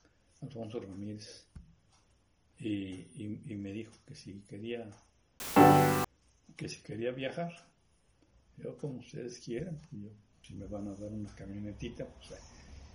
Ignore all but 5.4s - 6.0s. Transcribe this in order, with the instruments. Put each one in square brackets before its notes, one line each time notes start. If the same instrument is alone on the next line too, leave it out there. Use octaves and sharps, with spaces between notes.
[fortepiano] G2 D3 F#3 B3 A4